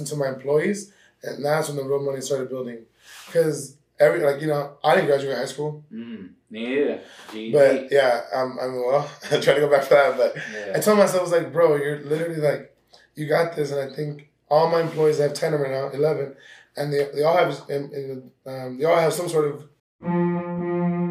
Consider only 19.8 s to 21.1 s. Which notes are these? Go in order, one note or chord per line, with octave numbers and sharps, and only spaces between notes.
F3
F3